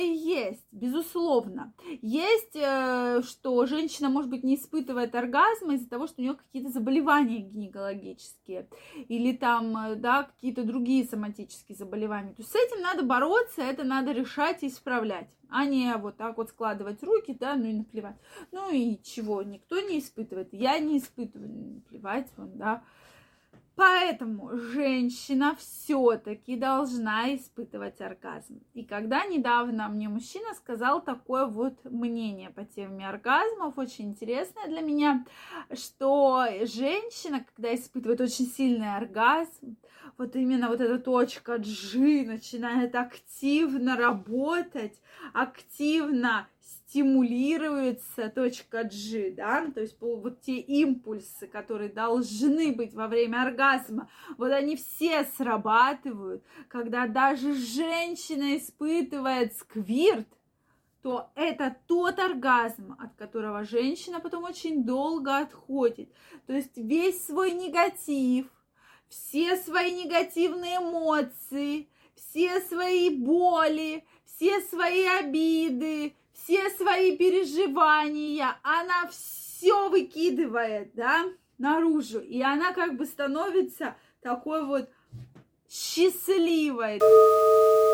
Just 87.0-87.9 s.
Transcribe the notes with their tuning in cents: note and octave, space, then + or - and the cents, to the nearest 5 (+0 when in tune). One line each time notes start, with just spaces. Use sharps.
A4 +0 D#5 +25 D#6 +0